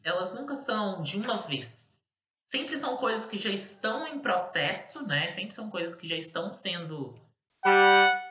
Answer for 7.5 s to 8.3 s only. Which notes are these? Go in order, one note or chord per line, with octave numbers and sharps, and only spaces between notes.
G3 F#5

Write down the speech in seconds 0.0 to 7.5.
Elas nunca são de uma vez. Sempre são coisas que já estão em processo, né? Sempre são coisas que já estão sendo